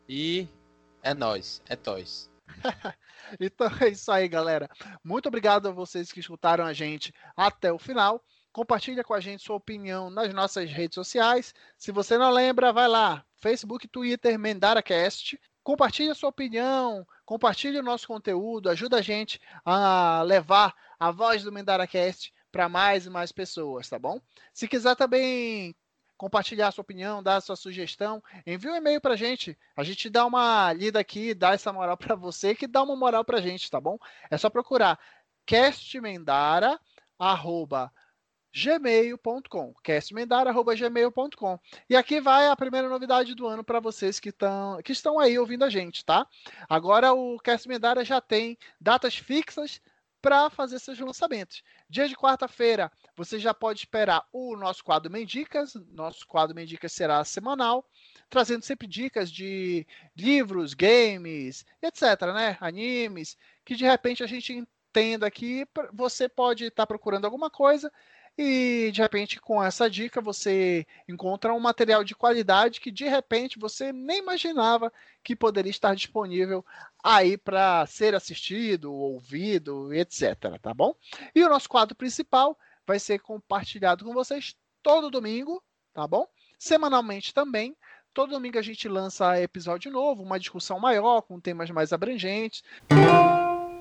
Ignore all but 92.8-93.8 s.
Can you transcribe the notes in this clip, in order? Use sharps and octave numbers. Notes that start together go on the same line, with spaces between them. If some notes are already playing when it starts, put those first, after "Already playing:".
D3
G4
E3
F4